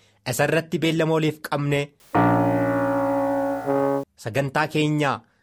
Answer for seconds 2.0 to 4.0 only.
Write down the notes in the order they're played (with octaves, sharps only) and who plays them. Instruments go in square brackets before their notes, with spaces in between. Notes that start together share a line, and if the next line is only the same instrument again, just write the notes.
[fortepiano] A#1 [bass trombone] C#4
[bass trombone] C#3